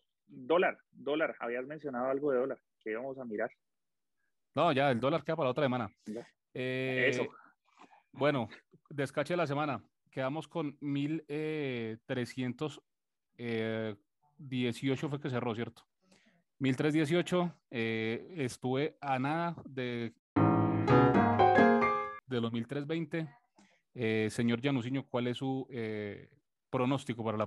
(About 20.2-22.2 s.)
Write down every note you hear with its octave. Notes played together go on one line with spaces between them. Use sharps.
A1 G#2
C#2 B2 G#4
G#2 G#3 A#3 G#4
F#4 C5 G5
A#3 G#4 C5 G#6
D6 C7